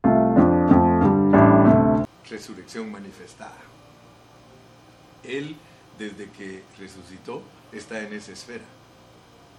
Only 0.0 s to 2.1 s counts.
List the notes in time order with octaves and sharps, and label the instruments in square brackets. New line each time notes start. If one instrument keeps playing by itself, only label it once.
[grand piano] C2 C3 A3 F4
F2 F3 D4
F2 F3 A3
G2 D3 G3
A1 A2 G3 D4
D2 C3 A3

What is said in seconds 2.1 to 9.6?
resurrección manifestada. Él, desde que resucitó, está en esa esfera.